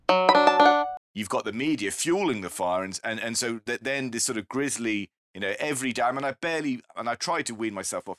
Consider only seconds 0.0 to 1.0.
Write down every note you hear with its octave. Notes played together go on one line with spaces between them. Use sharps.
F#3
B5
D4
A5
D4
F#5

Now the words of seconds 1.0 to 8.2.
you've got the media fueling the fire, and and, and so that then this sort of grisly. You know, every day, I mean, I barely, and I try to wean myself off